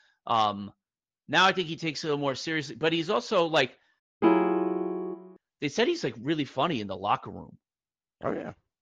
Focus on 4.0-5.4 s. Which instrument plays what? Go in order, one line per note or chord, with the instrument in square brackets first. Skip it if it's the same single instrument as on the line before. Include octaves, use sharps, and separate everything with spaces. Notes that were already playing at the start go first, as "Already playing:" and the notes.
[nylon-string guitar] F#3 E4 F4 G4 G#4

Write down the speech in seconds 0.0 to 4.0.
Um, now I think he takes it a little more seriously, but he's also like